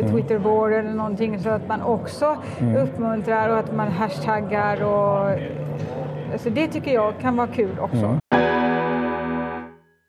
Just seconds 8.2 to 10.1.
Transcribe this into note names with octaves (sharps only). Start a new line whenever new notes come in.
E2 F#4 B4 D5 G#5 G#6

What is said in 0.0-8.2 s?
eh, Twitterboard eller någonting så att man också uppmuntrar och att man hashtaggar och alltså det tycker jag kan vara kul också. Mm.